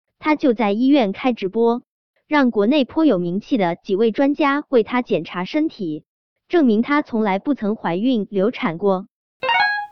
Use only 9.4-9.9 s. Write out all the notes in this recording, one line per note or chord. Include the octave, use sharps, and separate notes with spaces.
C5
A#5
F#5
G#5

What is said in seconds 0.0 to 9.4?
他就在医院开直播，让国内颇有名气的几位专家为他检查身体，证明他从来不曾怀孕流产过。